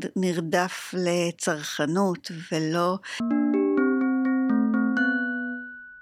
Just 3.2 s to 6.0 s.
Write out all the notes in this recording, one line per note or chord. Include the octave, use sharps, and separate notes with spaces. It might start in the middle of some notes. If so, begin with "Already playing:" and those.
Already playing: A#3
D4
G4
C4
C4
C4
A3
C4
B3 F#6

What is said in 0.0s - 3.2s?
נרדף לצרכנות ולא